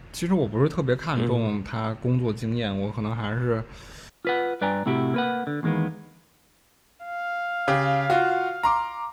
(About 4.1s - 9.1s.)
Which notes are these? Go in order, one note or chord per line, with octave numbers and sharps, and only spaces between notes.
F4 B4 F#5
G2 B4 D5 G5 G#5 A#5
A2 C3 E4 F#4 G4
A#3 B4 F#5
D3
E2 D#3 G#3 A#3 B3
F5
C#3 G4
F4 F#4
A#5 C6 D6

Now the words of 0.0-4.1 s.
其实我不是特别看重他工作经验，我可能还是